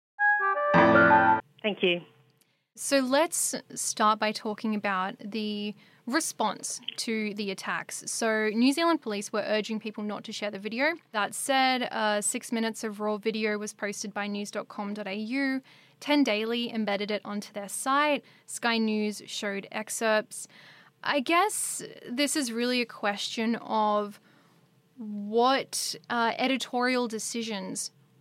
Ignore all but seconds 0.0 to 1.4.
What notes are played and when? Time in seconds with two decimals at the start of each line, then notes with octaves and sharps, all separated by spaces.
0.20 G#5
0.41 G4
0.55 D5
0.74 F2 A2
0.94 C#5 F6 F#6
1.10 G5 A5